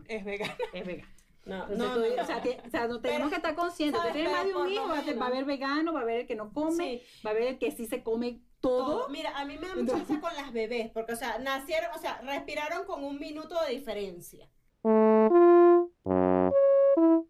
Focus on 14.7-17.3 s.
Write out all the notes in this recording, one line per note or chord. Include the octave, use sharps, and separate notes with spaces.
A3
F4
F#2
C#5
E4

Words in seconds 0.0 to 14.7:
Es vegana. Es vegana. No, no, no, O, sea, o sea, no tenemos que estar conscientes. que tienes más de un hijo, va, a haber vegano, va a haber el que no come, va a haber el que sí se come todo. Mira, a mí me da mucha risa con las bebés, porque, o sea, nacieron, o sea, respiraron con un minuto de diferencia.